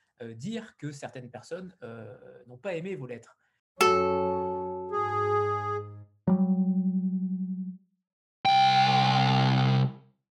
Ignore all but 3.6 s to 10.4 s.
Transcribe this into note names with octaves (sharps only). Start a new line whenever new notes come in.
F#2 C#4 F#4 A4
G#2 G#4
F#3 G3
C2 G5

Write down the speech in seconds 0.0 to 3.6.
dire que certaines personnes n'ont pas aimé vos lettres.